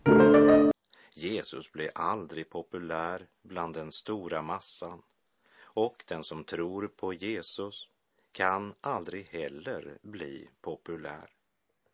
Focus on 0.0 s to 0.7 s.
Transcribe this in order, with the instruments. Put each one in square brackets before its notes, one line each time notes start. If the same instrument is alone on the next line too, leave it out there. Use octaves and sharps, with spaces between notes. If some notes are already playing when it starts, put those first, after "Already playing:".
[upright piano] D3 A3 D4 F#4 [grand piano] A#4
[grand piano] C5
D5
D#5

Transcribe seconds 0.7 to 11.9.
Jesus blev aldrig populär bland den stora massan och den som tror på Jesus kan aldrig heller bli populär.